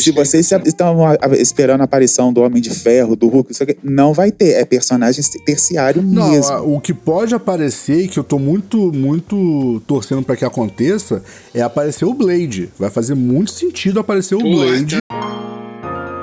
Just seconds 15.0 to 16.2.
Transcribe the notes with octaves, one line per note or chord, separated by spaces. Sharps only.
A#2 G#3 A#5
C6
F2 C#3 F3 A#3 D#6
F6
D#6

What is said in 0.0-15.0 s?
Se vocês estão a- a- esperando a aparição do Homem de Ferro, do Hulk, não vai ter. É personagem terciário Não, mesmo. a- o que pode aparecer, e que eu tô muito, muito torcendo pra que aconteça, é aparecer o Blade. Vai fazer muito sentido aparecer o Porra, Blade.